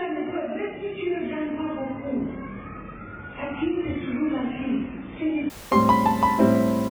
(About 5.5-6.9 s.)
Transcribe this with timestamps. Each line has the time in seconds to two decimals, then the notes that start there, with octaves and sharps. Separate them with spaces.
5.71 A2 G3 C4 C6
5.89 B5
6.06 A5
6.23 B5
6.38 A2 G3 C4 E4